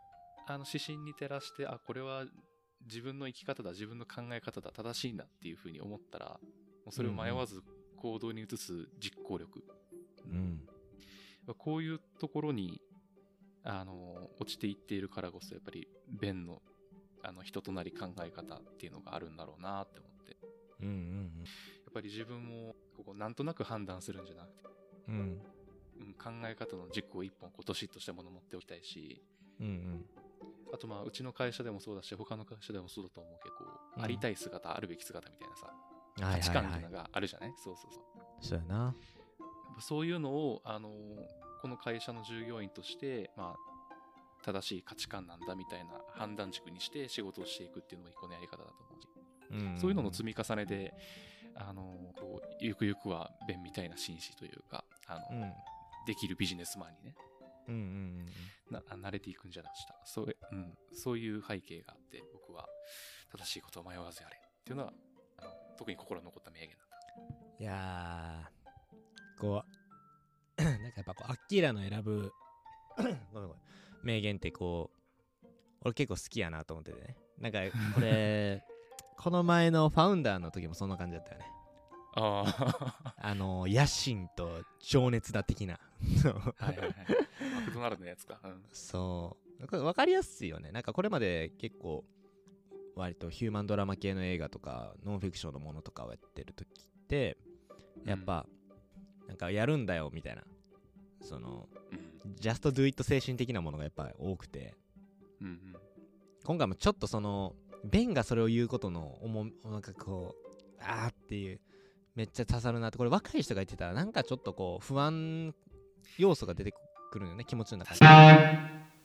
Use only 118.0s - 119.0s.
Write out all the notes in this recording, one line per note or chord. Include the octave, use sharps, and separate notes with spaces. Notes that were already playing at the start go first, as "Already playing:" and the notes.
D#3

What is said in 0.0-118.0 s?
あの指針に照らしてあこれは自分の生き方だ自分の考え方だ正しいんだっていうふうに思ったらもうそれを迷わず行動に移す実行力、うん。こういうところにあの落ちていっているからこそやっぱり弁のあの人となり考え方っていうのがあるんだろうなって思ってうん。うん。やっぱり自分もここなんとなく判断するんじゃなくてうん。うん考え方の軸を一本こうどしっとしたものを持っておきたいしうん。うん。あとまあうちの会社でもそうだし他の会社でもそうだと思うけどこう、うんありたい姿あるべき姿みたいなさはい価値観っていうの。があるじゃない、そうそうそうそうやな。そういうのをあのこの会社の従業員としてまあ正しい価値観なんだみたいな判断軸にして仕事をしていくっていうのも一個のやり方だと思うし、うん。そういうのの積み重ねであのこうゆくゆくは弁みたいな紳士というかあの、うん。できるビジネスマンにねうん。うん。な慣れていくんじゃなしたそう,、うん、そういう背景があって僕は正しいことを迷わずやれっていうのはあの特に心に残った名言だったいやー、こう、 なんかやっぱこう、アッキーラの選ぶ、ごめんごめん、名言ってこう、俺結構好きやなと思っててね。なんかこれ、この前のファウンダーの時もそんな感じだったよね。あああの、野心と情熱だ的な。はいはいはい。マクドナルドのやつか、うん、そう。これ分かりやすいよね。なんかこれまで結構、割とヒューマンドラマ系の映画とか、ノンフィクションのものとかをやってる時って、やっぱ、なんかやるんだよみたいな、その、うん、just do it 精神的なものがやっぱ多くて、うんうん。今回もちょっとその、ベンがそれを言うことの重み、なんかこう、あーっていう、めっちゃ刺さるなって、これ若い人が言ってたら、なんかちょっとこう、不安要素が出てくるよね、気持ちの中に。